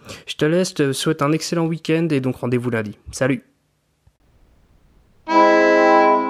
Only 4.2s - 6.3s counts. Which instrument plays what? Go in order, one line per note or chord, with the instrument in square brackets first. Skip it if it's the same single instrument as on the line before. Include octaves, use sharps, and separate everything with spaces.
[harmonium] G#3 C4 [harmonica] E4